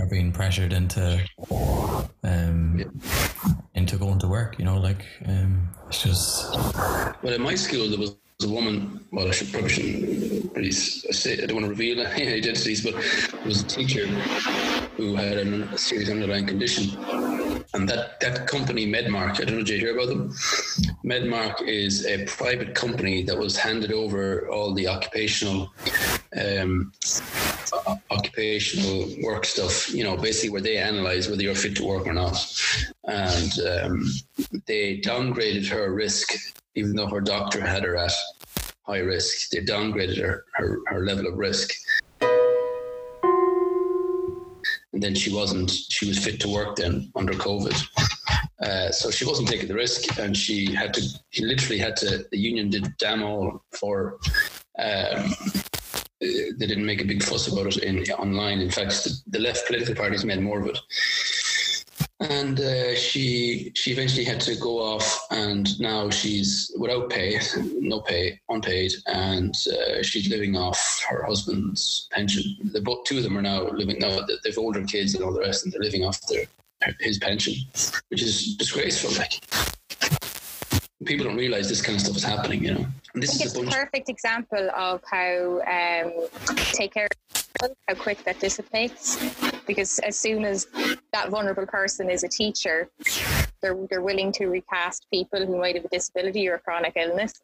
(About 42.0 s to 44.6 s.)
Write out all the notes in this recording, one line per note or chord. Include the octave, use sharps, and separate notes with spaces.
B4 D#5
F4 F#4 C6